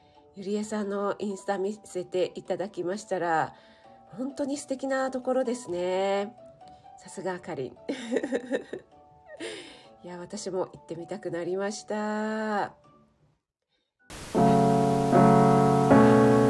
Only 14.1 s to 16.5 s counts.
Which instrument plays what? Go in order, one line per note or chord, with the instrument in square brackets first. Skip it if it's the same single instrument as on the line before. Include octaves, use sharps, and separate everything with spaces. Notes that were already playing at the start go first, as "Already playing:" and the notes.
[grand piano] C#3 F#3 A3
C#3 F#3 A3
B2 A3 C#4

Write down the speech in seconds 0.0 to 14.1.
ゆりえさんのインスタ見せていただきましたら、本当に素敵なところですね。さすがあかりん。いや、私も行ってみたくなりました。